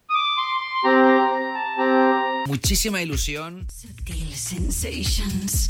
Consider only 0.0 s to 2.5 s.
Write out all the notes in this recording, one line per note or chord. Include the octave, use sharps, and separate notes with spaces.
D#6
D6
C6
C6
C4 G4 A#5
A#5
A#5
A5
C4 G4 A#5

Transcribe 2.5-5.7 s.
muchísima ilusión,